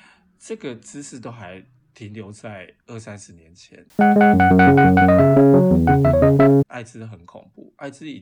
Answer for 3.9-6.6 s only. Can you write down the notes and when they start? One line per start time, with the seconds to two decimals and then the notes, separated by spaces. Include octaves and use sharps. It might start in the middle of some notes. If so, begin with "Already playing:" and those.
3.99 G#3 F#5
4.16 G#3 F#5
4.33 F#2
4.40 F#5
4.51 F#2
4.59 F#5
4.67 C#3
4.78 F#5
4.84 F#2
4.97 F#5
5.02 F#2
5.08 D#5
5.19 C#3 E5
5.37 C#3
5.54 F#3
5.71 E2
5.87 C#3 F#5
6.05 E2 E5
6.13 C#5
6.22 C#3 D#5
6.39 C#3 E5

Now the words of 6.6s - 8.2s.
艾滋很恐怖，艾滋